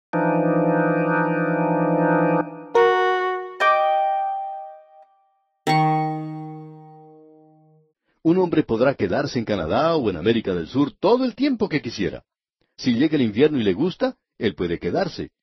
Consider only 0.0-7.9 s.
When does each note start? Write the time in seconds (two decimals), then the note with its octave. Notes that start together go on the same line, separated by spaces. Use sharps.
0.13 E3 F3 D4 D#4
2.75 F#4 A#4
3.60 D#5 G5 D6
5.67 D#3 C#6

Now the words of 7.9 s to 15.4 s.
Un hombre podrá quedarse en Canadá o en América del Sur todo el tiempo que quisiera. Si llega el invierno y le gusta, él puede quedarse.